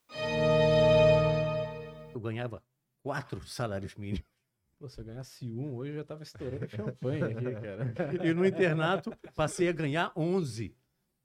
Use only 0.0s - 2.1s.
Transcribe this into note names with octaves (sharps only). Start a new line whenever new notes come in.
A#1 D#3 A#3 A4 D#5 D#6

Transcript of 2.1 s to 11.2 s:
Eu ganhava quatro salários mínimos. Pô, se eu ganhasse um, hoje eu já tava estourando champanhe aqui, cara. E no internato, passei a ganhar 11.